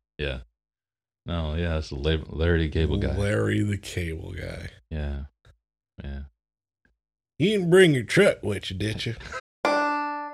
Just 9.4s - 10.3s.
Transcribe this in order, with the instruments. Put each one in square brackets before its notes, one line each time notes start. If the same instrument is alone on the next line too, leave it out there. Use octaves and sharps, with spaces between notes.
[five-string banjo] D4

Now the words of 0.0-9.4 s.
Yeah. No, yeah, it's a Larry the Cable Guy. Larry the Cable Guy. Yeah, yeah. You didn't bring your truck with you, did you?